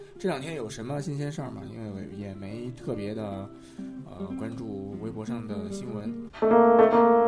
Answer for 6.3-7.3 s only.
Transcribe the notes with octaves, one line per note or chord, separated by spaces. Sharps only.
A3
A#3
A3
A#3